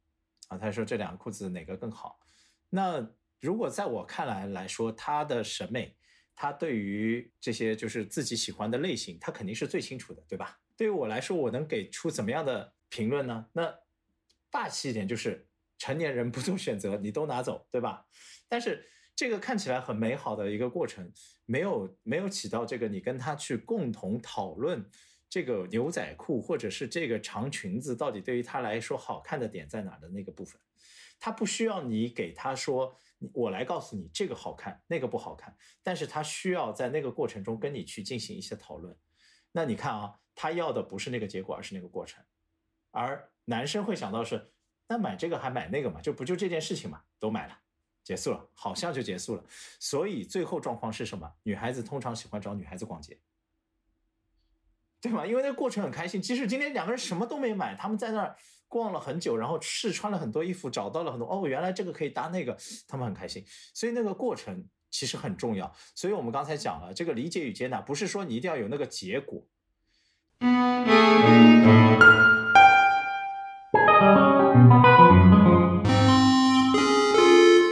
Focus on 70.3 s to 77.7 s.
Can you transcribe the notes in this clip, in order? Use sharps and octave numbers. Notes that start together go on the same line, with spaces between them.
B3
A3 G#4
A#2 D#4
A2
F6
G5
G#4
D#5
G3
C#4
G4
B2
B3
B4
F3
F#2
G#3
F3
G#2 C4
C4 C6
C#4 G#4
F4 A4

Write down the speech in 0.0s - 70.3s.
啊，她说这两个裤子哪个更好？那如果在我看来来说，她的审美。他对于这些就是自己喜欢的类型，他肯定是最清楚的，对吧？对于我来说，我能给出怎么样的评论呢？那霸气一点就是成年人不做选择，你都拿走，对吧？但是这个看起来很美好的一个过程，没有没有起到这个你跟他去共同讨论这个牛仔裤或者是这个长裙子到底对于他来说好看的点在哪的那个部分。他不需要你给他说，我来告诉你这个好看，那个不好看。但是他需要在那个过程中跟你去进行一些讨论。那你看啊，他要的不是那个结果，而是那个过程。而男生会想到是，那买这个还买那个嘛？就不就这件事情嘛？都买了，结束了，好像就结束了。所以最后状况是什么？女孩子通常喜欢找女孩子逛街。对吗？因为那个过程很开心，即使今天两个人什么都没买，他们在那儿逛了很久，然后试穿了很多衣服，找到了很多哦，原来这个可以搭那个，他们很开心。所以那个过程其实很重要。所以我们刚才讲了，这个理解与接纳，不是说你一定要有那个结果，